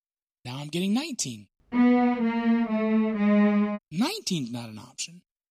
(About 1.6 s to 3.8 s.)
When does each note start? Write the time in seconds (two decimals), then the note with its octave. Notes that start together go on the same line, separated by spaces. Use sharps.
1.75 B3
2.22 A#3
2.68 A3
3.15 G#3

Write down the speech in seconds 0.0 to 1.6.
Now I'm getting 19.